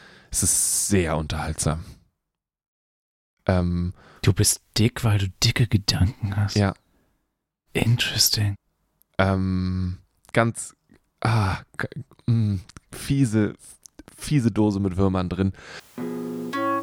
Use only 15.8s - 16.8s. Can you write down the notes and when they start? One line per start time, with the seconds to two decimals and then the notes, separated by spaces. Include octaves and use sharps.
15.98 B2 F3 G#4
16.53 A2 C#4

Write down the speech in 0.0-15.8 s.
Es ist sehr unterhaltsam. Ähm, Du bist dick, weil du dicke Gedanken hast. ja, Interesting. ähm, ganz ah, mh, fiese, fiese Dose mit Würmern drin.